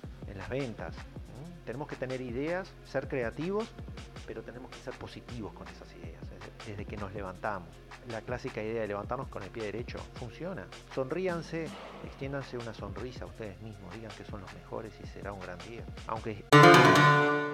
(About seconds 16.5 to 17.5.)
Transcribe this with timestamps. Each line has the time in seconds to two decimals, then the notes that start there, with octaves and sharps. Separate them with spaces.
16.52 D3
16.63 F3
16.74 B2
16.85 F#2
16.95 D3